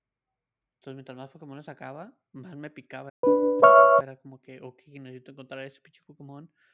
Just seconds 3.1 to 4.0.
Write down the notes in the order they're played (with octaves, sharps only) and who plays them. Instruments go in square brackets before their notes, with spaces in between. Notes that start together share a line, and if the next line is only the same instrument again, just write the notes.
[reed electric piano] D4 B4
B4 C#5 E5 C#6 F6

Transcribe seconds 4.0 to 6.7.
Era como que, ok, necesito encontrar ese pinche Pokémon.